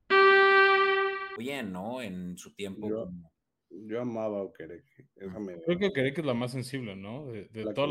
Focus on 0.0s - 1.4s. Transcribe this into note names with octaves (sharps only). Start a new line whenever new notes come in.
G4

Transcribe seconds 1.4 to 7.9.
bien, ¿no? En su tiempo. Yo, amaba a Okereke. Creo que Okereke es la más sensible, ¿no? De, todas